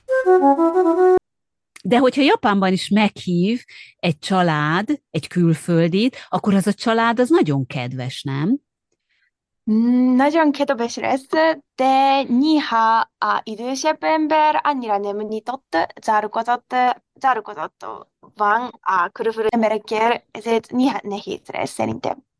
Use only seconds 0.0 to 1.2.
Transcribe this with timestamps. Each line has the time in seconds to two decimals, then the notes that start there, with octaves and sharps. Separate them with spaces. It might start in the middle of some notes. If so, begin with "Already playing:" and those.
0.09 C5
0.25 F#4
0.41 C#4
0.57 E4
0.74 F#4
0.84 E4
0.95 F#4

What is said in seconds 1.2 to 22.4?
De hogyha Japánban is meghív egy család, egy külföldit, akkor az a család az nagyon kedves, nem? Mm, Nagyon kedves lesz, de néha a idősebb ember annyira nem nyitott, zárkózott, zárkózott van a külföldi emberekkel, ezért néha nehéz lesz szerintem.